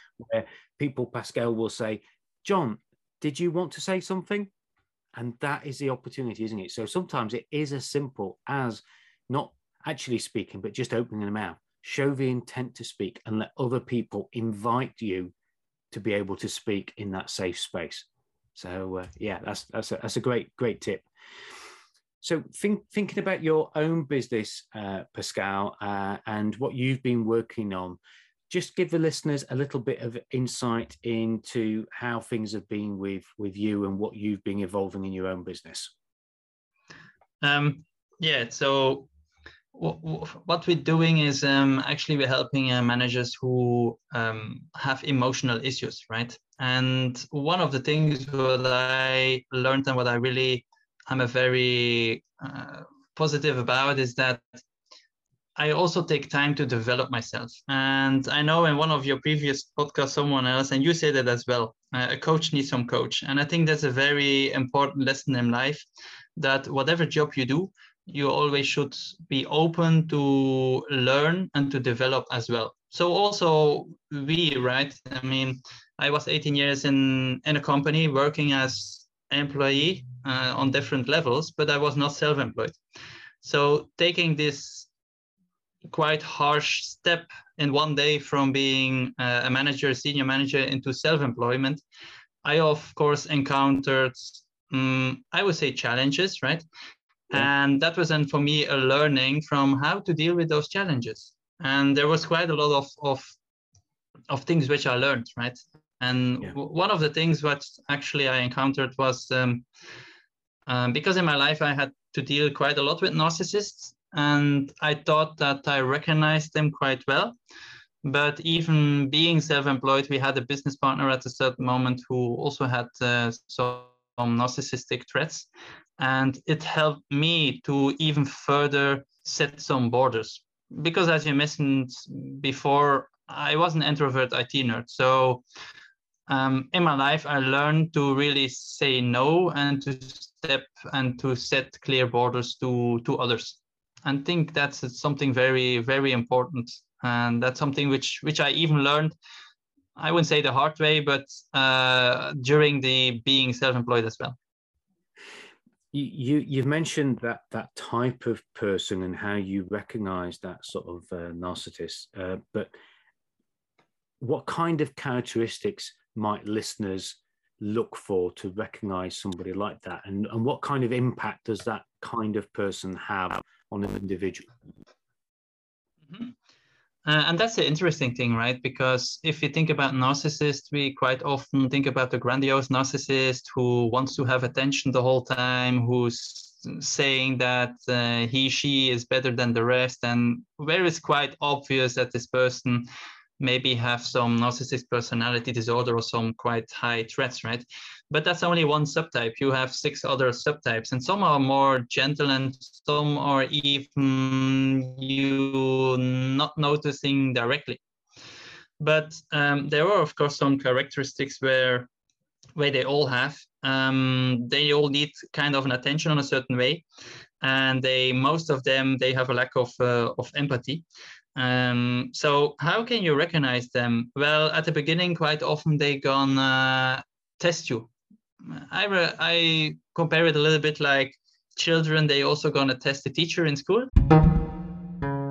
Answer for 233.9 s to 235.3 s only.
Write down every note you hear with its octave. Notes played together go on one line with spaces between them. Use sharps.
C#3
D#3
F3
F3
C#3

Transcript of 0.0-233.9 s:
where people, Pascal, will say, John, did you want to say something? And that is the opportunity, isn't it? So sometimes it is as simple as not actually speaking, but just opening the mouth. Show the intent to speak and let other people invite you to be able to speak in that safe space. So uh, yeah, that's that's a, that's a great great tip. So, think, thinking about your own business, uh, Pascal, uh, and what you've been working on, just give the listeners a little bit of insight into how things have been with with you and what you've been evolving in your own business. Um, yeah. So, what we're doing is um, actually we're helping uh, managers who um, have emotional issues, right? And one of the things that I learned and what I really I'm a very uh, positive about is that I also take time to develop myself. And I know in one of your previous podcasts, someone else, and you said that as well, uh, a coach needs some coach. And I think that's a very important lesson in life that whatever job you do, you always should be open to learn and to develop as well. So also we, right? I mean, I was 18 years in, in a company working as employee uh, on different levels, but I was not self-employed. So taking this quite harsh step in one day from being uh, a manager, senior manager into self-employment, I of course encountered, um, I would say challenges, right? Yeah. And that was then for me a learning from how to deal with those challenges. And there was quite a lot of, of, of things which I learned, right? And yeah. w- one of the things what actually I encountered was um, um, because in my life I had to deal quite a lot with narcissists, and I thought that I recognized them quite well. But even being self-employed, we had a business partner at a certain moment who also had uh, some narcissistic traits, and it helped me to even further set some borders. Because as you mentioned before, I was an introvert IT nerd, so um, in my life, I learned to really say no and to step and to set clear borders to to others. And think that's something very very important, and that's something which which I even learned. I wouldn't say the hard way, but uh, during the being self-employed as well. You you've mentioned that that type of person and how you recognise that sort of uh, narcissist, uh, but what kind of characteristics might listeners look for to recognize somebody like that? And, and what kind of impact does that kind of person have on an individual? Mm-hmm. uh, and that's the interesting thing right? Because if you think about narcissists we quite often think about the grandiose narcissist who wants to have attention the whole time who's saying that uh, he she is better than the rest. And where it's quite obvious that this person maybe have some narcissistic personality disorder or some quite high threats, right? But that's only one subtype. You have six other subtypes, and some are more gentle, and some are even you not noticing directly. But um, there are, of course, some characteristics where where they all have. Um, they all need kind of an attention on a certain way, and they most of them they have a lack of uh, of empathy. Um, so how can you recognize them? Well, at the beginning, quite often they gonna test you. I I compare it a little bit like children. They also gonna test the teacher in school.